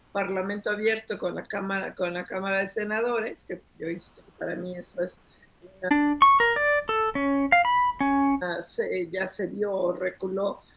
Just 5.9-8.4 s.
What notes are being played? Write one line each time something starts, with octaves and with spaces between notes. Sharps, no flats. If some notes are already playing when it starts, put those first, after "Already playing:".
D4
C#6
A#4
D5
A4
C#4
F5
B5
C#4